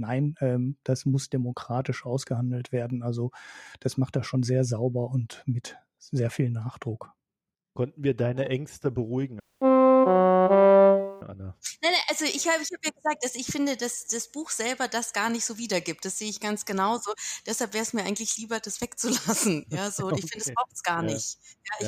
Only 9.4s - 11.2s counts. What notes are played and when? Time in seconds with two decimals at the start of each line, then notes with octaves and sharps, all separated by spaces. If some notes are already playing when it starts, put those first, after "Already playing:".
9.63 C4
10.06 F#3
10.49 G3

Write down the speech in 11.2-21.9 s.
Anna? Nein, nein, also ich habe ich hab ja gesagt, dass ich finde, dass das Buch selber das gar nicht so wiedergibt. Das sehe ich ganz genauso. Deshalb wäre es mir eigentlich lieber, das wegzulassen. Ja, so. Und ich finde, es Okay. braucht es gar Ja. nicht. Ja, ich